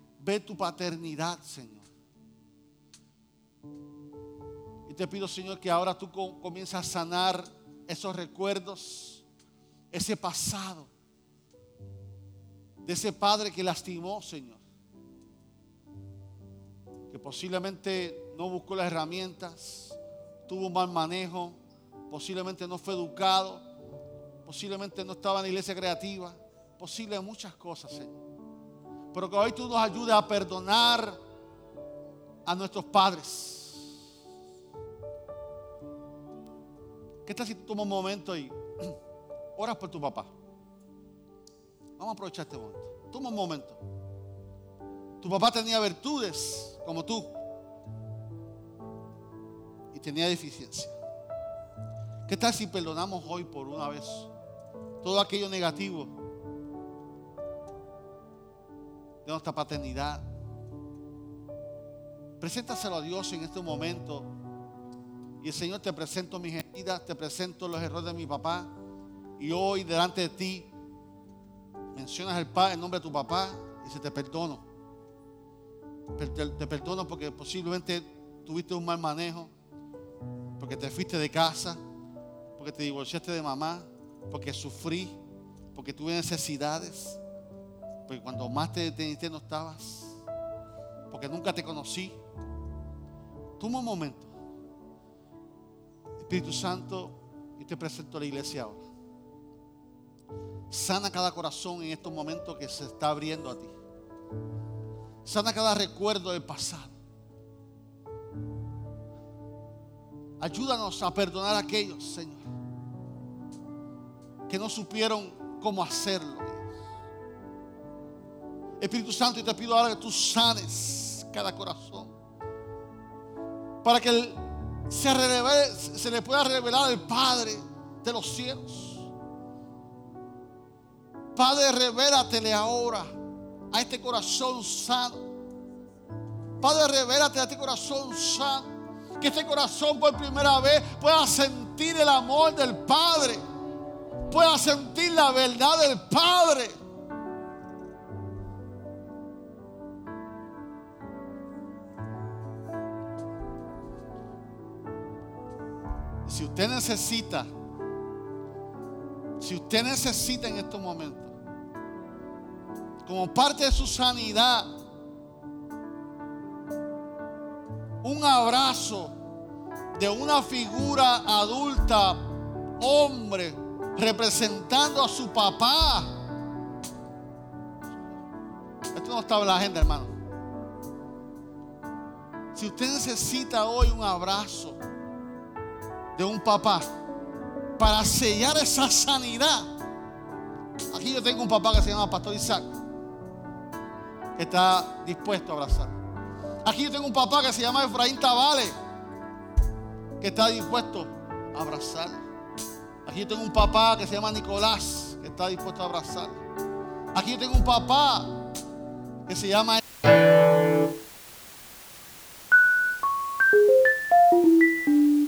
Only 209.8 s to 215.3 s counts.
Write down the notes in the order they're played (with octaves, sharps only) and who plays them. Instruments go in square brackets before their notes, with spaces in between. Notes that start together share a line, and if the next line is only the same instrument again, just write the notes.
[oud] D3 E3 D4
[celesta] F#6
C#6
G6
G#4
C5
A6
F5
F4
E4
B6
D4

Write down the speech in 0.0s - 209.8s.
ver tu paternidad, Señor. Y te pido, Señor, que ahora tú comiences a sanar esos recuerdos, ese pasado, de ese padre que lastimó, Señor. Que posiblemente no buscó las herramientas, tuvo un mal manejo, posiblemente no fue educado, posiblemente no estaba en la iglesia creativa, posible muchas cosas, Señor. Pero que hoy tú nos ayudes a perdonar a nuestros padres ¿Qué tal si tú tomas un momento y oras por tu papá? Vamos a aprovechar este momento. Toma un momento. Tu papá tenía virtudes como tú y tenía deficiencia. ¿Qué tal si perdonamos hoy por una vez todo aquello negativo de nuestra paternidad? Preséntaselo a Dios en este momento y el Señor te presento mis heridas, te presento los errores de mi papá. Y hoy delante de ti mencionas el, el nombre de tu papá y se te perdono. Te perdono porque posiblemente tuviste un mal manejo, porque te fuiste de casa, porque te divorciaste de mamá, porque sufrí, porque tuve necesidades, porque cuando más te deteniste no estabas, porque nunca te conocí. Toma un momento Espíritu Santo, y te presento a la iglesia ahora. Sana cada corazón en estos momentos que se está abriendo a ti. Sana cada recuerdo del pasado. Ayúdanos a perdonar a aquellos, Señor, que no supieron cómo hacerlo. Espíritu Santo, y te pido ahora que tú sanes cada corazón. Para que se, le pueda revelar al Padre de los cielos. Padre, revélatele ahora a este corazón sano. Padre, revélate a este corazón sano. Que este corazón por primera vez pueda sentir el amor del Padre. Pueda sentir la verdad del Padre. Usted necesita, si usted necesita en estos momentos, como parte de su sanidad, un abrazo de una figura adulta, hombre, representando a su papá. Esto no está en la agenda, hermano. Si usted necesita hoy un abrazo, de un papá para sellar esa sanidad. Aquí yo tengo un papá que se llama Pastor Isaac, que está dispuesto a abrazar. Aquí yo tengo un papá que se llama Efraín Tabale, que está dispuesto a abrazar. Aquí yo tengo un papá que se llama Nicolás, que está dispuesto a abrazar. Aquí yo tengo un papá que se llama